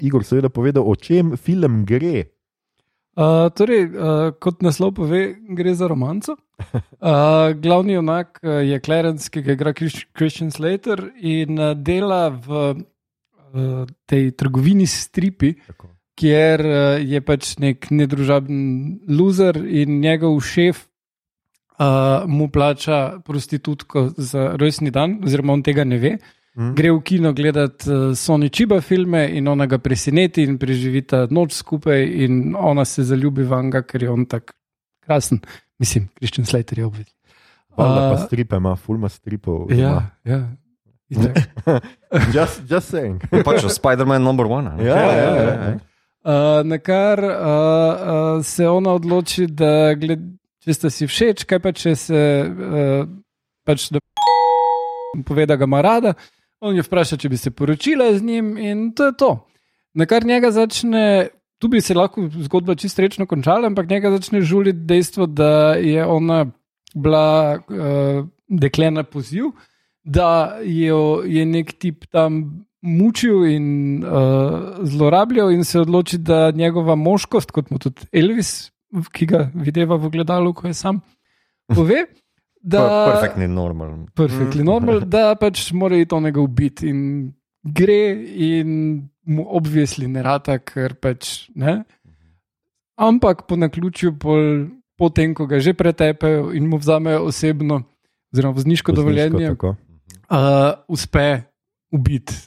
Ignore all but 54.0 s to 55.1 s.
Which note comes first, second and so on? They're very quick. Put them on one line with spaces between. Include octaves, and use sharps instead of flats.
G#5 A#5 B4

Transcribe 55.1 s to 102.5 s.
pove, da ga ima rada. On jo vpraša, če bi se poročila z njim, in to je to. Na kar njega začne, tu bi se lahko zgodba čisto rečno končala, ampak njega začne žuliti dejstvo, da je ona bila uh, dekle na poziv, da jo je nek tip tam mučil in uh, zlorabljal, in se odloči, da njegova moškost, kot mu tudi Elvis, ki ga videva v gledalu, ko je sam, pove. Da, Per- Perfektni normal. perfektno normal, da pač mora iti onega ubiti in gre in mu obvisli ne rata, ker pač ne. Ampak po naključju, pol, potem, ko ga že pretepejo in mu vzamejo osebno, oziroma vozniško dovoljenje, tako. Uh, uspe ubiti